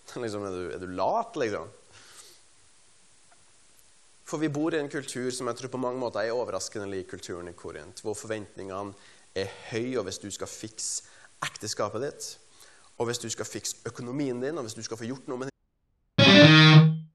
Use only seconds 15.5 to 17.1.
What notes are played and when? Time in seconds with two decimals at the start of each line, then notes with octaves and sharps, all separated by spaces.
16.19 C#4
16.27 G3
16.34 D4
16.42 D#3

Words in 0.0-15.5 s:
Liksom, er, du, er du lat, liksom? For vi bor i en kultur som jeg tror på mange måter er overraskende lik kulturen i Korint, hvor forventningene er høye, og hvis du skal fikse ekteskapet ditt, og hvis du skal fikse økonomien din, og hvis du skal få gjort noe med